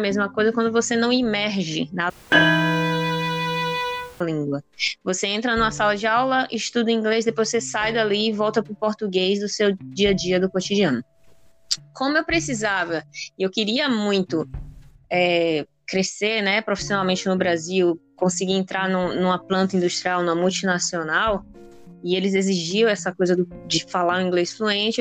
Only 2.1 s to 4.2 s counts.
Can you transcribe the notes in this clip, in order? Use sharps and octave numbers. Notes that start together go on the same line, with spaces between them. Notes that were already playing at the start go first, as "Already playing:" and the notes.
E3 D#4 B4 G6 G#6 F#7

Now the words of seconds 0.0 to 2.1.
a mesma coisa quando você não imerge na